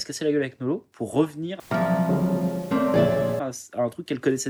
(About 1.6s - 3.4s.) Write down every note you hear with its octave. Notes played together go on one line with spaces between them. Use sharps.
C2 F3 F#3 E5 A#5 D6 F6
D3 F#3 G#3 C#5
A3 A#3 C4 C#5 D5
A#2 D3 F3 G#4 C#5 D5 E5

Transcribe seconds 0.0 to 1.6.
casser la gueule avec Nolo pour revenir